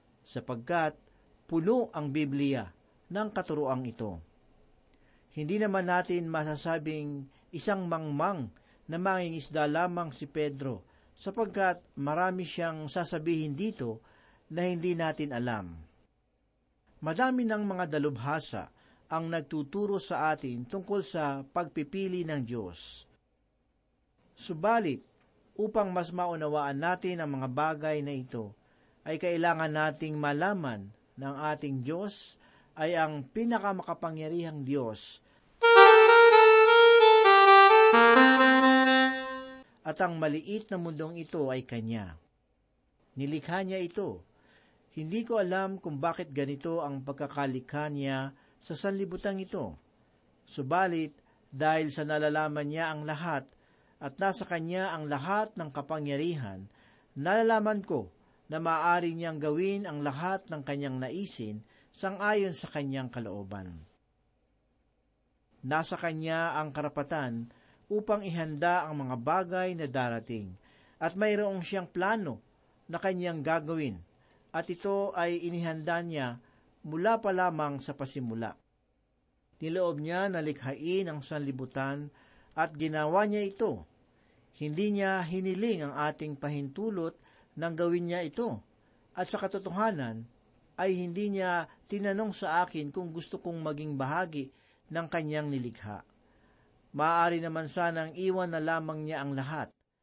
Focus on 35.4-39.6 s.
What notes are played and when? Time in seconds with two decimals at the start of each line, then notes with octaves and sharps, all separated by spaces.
35.63 A#4
35.76 G4
35.85 A4
36.08 A#4
36.31 A4
36.67 A#4
37.00 A4
37.24 G4
37.46 G4
37.70 A4
37.93 A#3
38.15 C4
38.38 C4
38.61 C4
38.85 C4